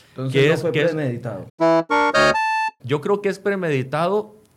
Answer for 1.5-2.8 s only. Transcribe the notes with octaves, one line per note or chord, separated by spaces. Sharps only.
E3 E4
D4 A#4 C#6
D2 C#5 D#5 D#6 F6 G6
A5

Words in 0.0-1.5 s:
Entonces, es, fue premeditado.